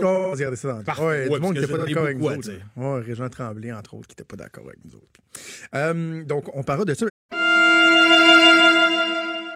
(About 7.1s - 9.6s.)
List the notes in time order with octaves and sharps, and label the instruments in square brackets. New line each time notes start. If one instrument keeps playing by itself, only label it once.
[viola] E4 F5